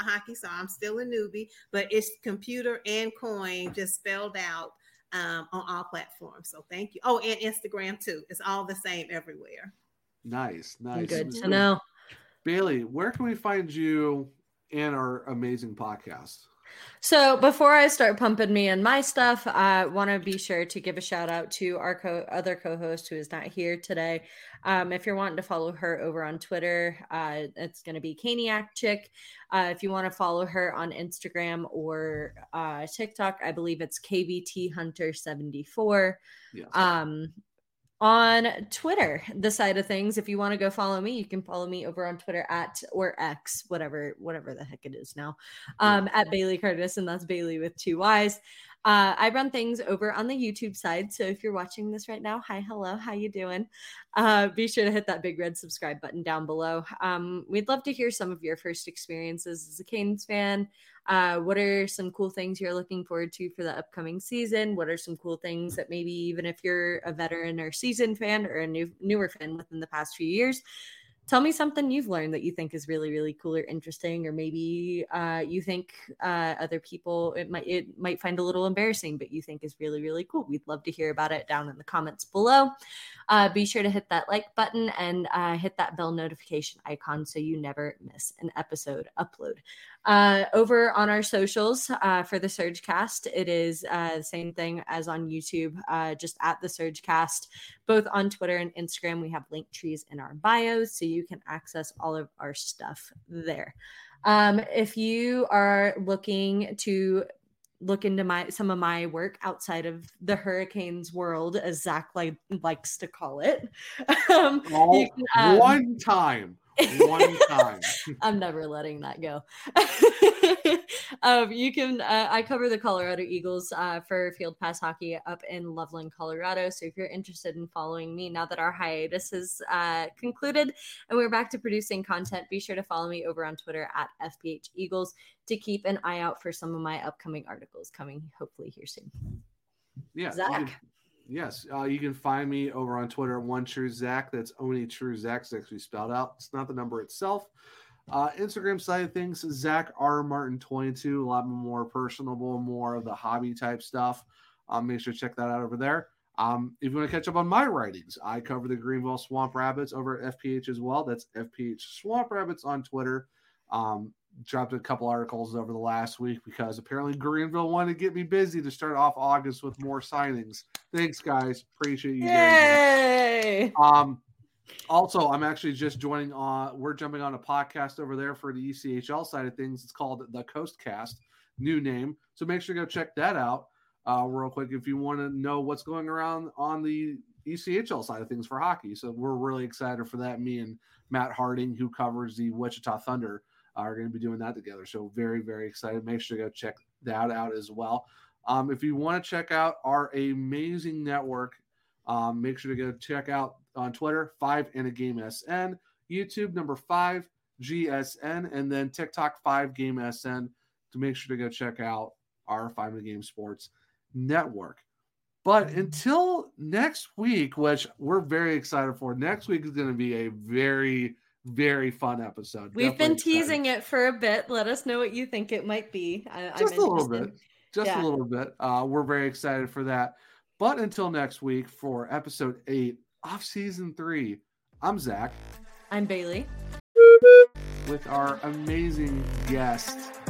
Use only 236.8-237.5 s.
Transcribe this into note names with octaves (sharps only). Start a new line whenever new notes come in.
A#4
B4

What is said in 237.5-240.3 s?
With our amazing guest.